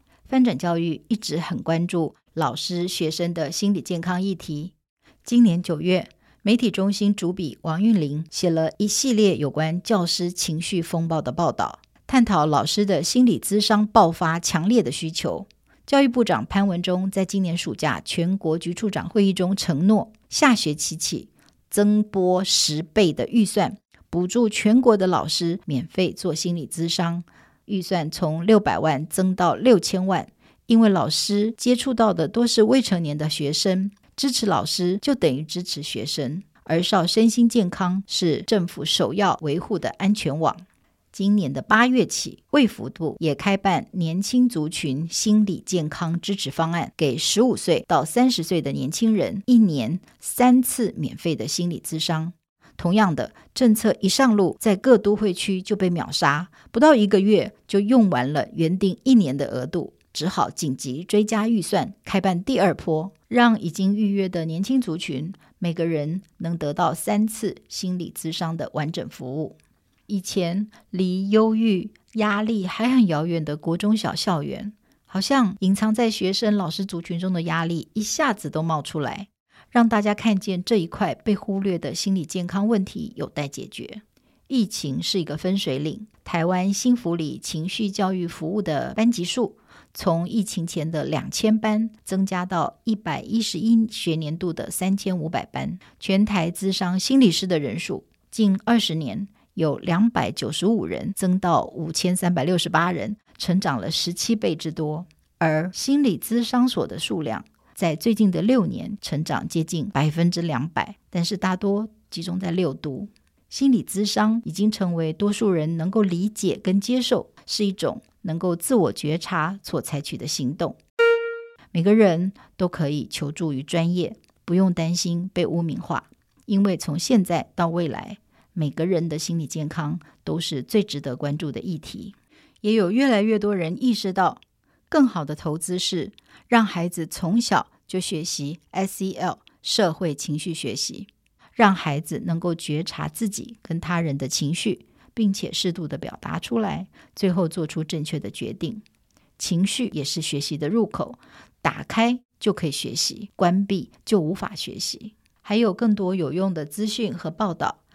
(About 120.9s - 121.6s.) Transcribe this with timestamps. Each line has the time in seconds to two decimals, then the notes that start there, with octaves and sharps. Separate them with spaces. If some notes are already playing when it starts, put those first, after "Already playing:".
120.99 A#4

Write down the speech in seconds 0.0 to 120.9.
翻转教育一直很关注老师、学生的心理健康议题。今年九月，媒体中心主笔王韵玲写了一系列有关教师情绪风暴的报道，探讨老师的心理咨商爆发强烈的需求。教育部长潘文忠在今年暑假全国局处长会议中承诺，下学期起增拨十倍的预算，补助全国的老师免费做心理咨商，预算从六百万增到六千万，因为老师接触到的都是未成年的学生。支持老师就等于支持学生，儿少身心健康是政府首要维护的安全网。今年的八月起，卫福部也开办年轻族群心理健康支持方案，给十五岁到三十岁的年轻人一年三次免费的心理咨商。同样的政策一上路，在各都会区就被秒杀，不到一个月就用完了原定一年的额度。只好紧急追加预算，开办第二波，让已经预约的年轻族群每个人能得到三次心理咨商的完整服务。以前离忧郁、压力还很遥远的国中小校园，好像隐藏在学生、老师族群中的压力一下子都冒出来，让大家看见这一块被忽略的心理健康问题有待解决。疫情是一个分水岭，台湾新福里情绪教育服务的班级数从疫情前的两千班增加到一百一十一学年度的三千五百班，全台咨商心理师的人数近二十年有两百九十五人增到五千三百六十八人，成长了十七倍之多。而心理咨商所的数量在最近的六年成长接近百分之两百，但是大多集中在六都。心理咨商已经成为多数人能够理解跟接受，是一种能够自我觉察所采取的行动。